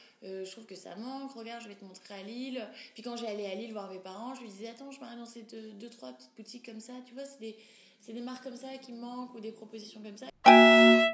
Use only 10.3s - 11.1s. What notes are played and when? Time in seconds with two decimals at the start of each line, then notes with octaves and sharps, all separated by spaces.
10.46 A#3 F#4 E5 G5 G#5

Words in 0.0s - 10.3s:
euh, je trouve que ça manque, regarde, je vais te montrer à Lille. Puis quand j'ai allé à Lille voir mes parents, je lui disais, attends, je m'arrête dans ces deux, deux, trois petites boutiques comme ça, tu vois, c'est des, des marques comme ça qui manquent ou des propositions comme ça.